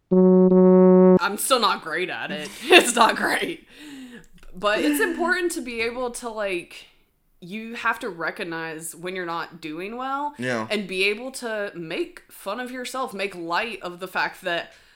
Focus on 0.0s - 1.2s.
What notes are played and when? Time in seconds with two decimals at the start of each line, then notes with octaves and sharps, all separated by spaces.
0.12 F#3
0.51 F#3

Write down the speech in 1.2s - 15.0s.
I'm still not great at it. it's not great. But it's important to be able to like you have to recognize when you're not doing well Yeah. and be able to make fun of yourself, make light of the fact that,